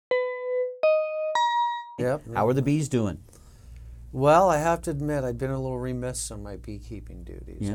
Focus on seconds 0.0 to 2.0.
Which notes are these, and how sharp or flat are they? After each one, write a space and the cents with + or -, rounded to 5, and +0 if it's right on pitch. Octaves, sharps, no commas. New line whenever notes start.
B4 +25
D#5 +0
A#5 +35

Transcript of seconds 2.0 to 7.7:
Yep. How are the bees doing? Well, I have to admit, I've been a little remiss on my beekeeping duties. Yeah.